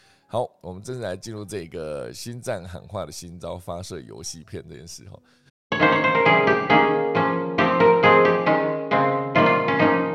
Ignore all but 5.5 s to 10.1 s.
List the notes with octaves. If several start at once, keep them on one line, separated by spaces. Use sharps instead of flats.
C#5
D#3 A#3 C#4 C5
C#5
C5
A#4
C3 G3 C#4 G#4
G4
D#3 A#3 C#4 G#4
F3 A#3 C#4
F3 C4 G4
A#4
F3 G#3 C4 G#4
G4
D#3 G#3 C#4
C#3 G#3 C4
C3 D#3 G3 A#3 F4
F4
C#4
F3 A#3 C#4 D#4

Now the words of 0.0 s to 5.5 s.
好，我们正式来进入这个新战喊话的新招发射游戏片这件事哈。